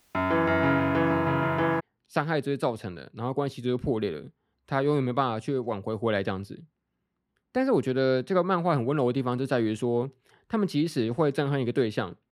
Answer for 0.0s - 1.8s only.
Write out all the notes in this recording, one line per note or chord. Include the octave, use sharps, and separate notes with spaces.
F#2
E3
F#2
C#3
F#2
E3
F#2
C#3
F#2
E3